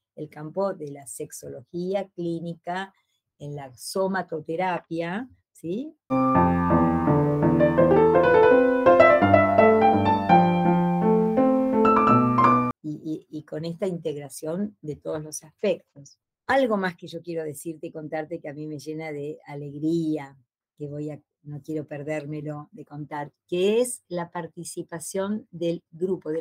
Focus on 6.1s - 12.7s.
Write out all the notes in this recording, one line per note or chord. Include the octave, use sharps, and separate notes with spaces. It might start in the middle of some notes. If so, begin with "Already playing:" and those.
Already playing: C3 C4 D6
F2
E2
D3
E2
D5
E2 C5
G4
A4
F4 C5
B4
A4
B4
C4
F4 C5
E5
D5
G2 F5
E5
A3 E5
G5
G2
A5
F3 G5
F3
A3
C4
A3
E6
D6
B2 E6
C6
B3 D6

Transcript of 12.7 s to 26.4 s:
y con esta integración de todos los aspectos algo más que yo quiero decirte y contarte que a mí me llena de alegría, que voy a, no quiero perdérmelo de contar, que es la participación del grupo, de